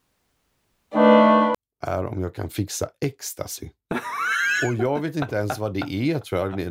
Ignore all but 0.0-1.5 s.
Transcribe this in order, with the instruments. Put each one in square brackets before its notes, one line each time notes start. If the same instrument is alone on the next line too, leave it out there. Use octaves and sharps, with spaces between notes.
[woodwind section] D#3 A3 [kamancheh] D4 B4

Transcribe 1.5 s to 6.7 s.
är om jag kan fixa ecstasy. Och jag vet inte ens vad det är tror jag.